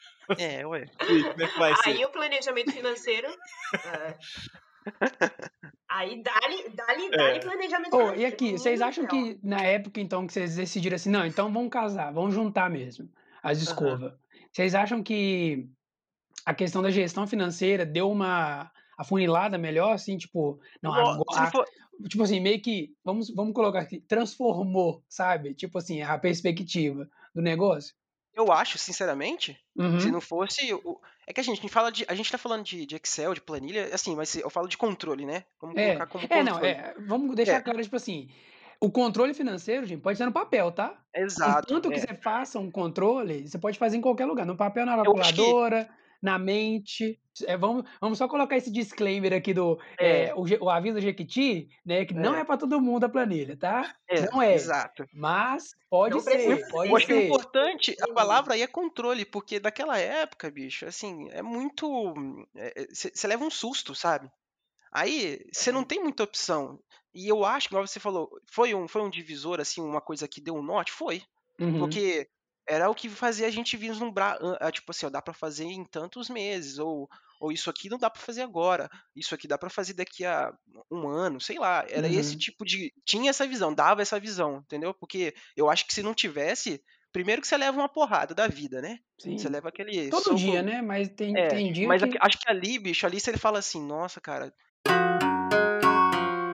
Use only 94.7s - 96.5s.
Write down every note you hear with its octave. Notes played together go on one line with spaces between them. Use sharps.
G#4
F3 F#4
F#2
G#3
F#2 F#4
F3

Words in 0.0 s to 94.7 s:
É, ué. Como é que vai ser? Aí o planejamento financeiro. é. Aí dá-lhe dá-lhe- dá-lhe planejamento Ô, financeiro. e aqui, vocês acham que na época, então, que vocês decidiram assim, não, então vamos casar, vamos juntar mesmo as escovas. Vocês acham que a questão da gestão financeira deu uma afunilada melhor, assim, tipo, não, se agora, for- tipo assim, meio que, vamos, vamos colocar aqui, transformou, sabe? Tipo assim, a perspectiva do negócio? eu acho, sinceramente, Uhum. se não fosse. o- É que a gente, a gente fala de. A gente tá falando de, de Excel, de planilha, assim, mas eu falo de controle, né? Vamos É, colocar como é, controle. não, é, vamos deixar É. claro, tipo assim, o controle financeiro, gente, pode ser no papel, tá? Exato. Tanto que é. você faça um controle, você pode fazer em qualquer lugar, no papel, na Eu que- calculadora, na mente. É, vamos, vamos só colocar esse disclaimer aqui do É. é, o, o aviso Jequiti, né? Que não É. é para todo mundo a planilha, tá? É, não é. Exato. Mas pode Não ser, precisa pode Eu acho que o ser. importante, a palavra aí é controle, porque daquela época, bicho, assim, é muito. Você leva um susto, sabe? Aí você não tem muita opção. E eu acho que, você falou, foi um, foi um divisor, assim, uma coisa que deu um norte? Foi. Uhum. Porque era o que fazia a gente vislumbrar, ah, tipo assim, ó, dá pra fazer em tantos meses, ou, ou isso aqui não dá pra fazer agora, isso aqui dá pra fazer daqui a um ano, sei lá. Era esse Uhum. tipo de. Tinha essa visão, dava essa visão, entendeu? Porque eu acho que se não tivesse, primeiro que você leva uma porrada da vida, né? Sim. Você leva aquele. Todo soco- dia, né? Mas tem, É, tem dia mas que. acho que ali, bicho, ali você fala assim, nossa, cara,